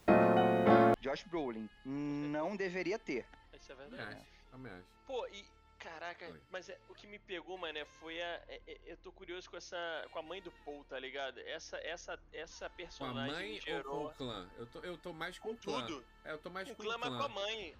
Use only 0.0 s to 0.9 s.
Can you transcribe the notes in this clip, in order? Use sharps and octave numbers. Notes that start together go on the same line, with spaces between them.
A#2 F#3 A3 C4 F4 D#5
F#5
A#2 A3 C#4 F4